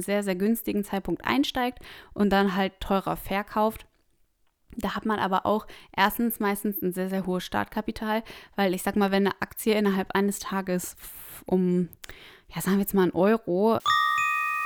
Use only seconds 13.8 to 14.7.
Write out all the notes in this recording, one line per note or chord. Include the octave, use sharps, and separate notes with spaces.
D6 D#6 A#6
D#7